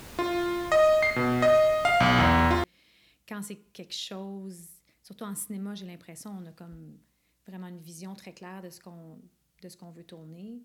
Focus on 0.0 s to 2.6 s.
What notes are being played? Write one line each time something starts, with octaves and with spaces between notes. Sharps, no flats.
F4
D#5
C7
B2
D#5
F5
B1
E2
F4